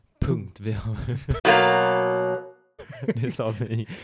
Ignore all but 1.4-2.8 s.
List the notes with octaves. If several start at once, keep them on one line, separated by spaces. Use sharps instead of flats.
B2 F#3 A#3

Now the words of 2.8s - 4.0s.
det sa vi i,